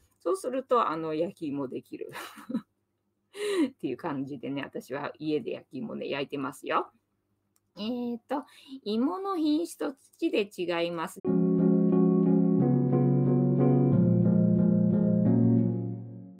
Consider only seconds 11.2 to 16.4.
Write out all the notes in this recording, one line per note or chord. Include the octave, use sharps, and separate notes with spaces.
F3 G#3 C#4 F#4
F3 G#3 C#4 F#4
F3 G#3 C#4 F#4
F3 G#3 C#4 F#4
C#3 F#3 B3 F4
C#3 F#3 B3 F4
C#3 F#3 B3 F4
C#3 F#3 B3 F4
A#2 F3 G#3
A#2 F3 G#3
A#2 F3 G#3
A#2 F3 G#3
A#2 F#3 A#3 C#4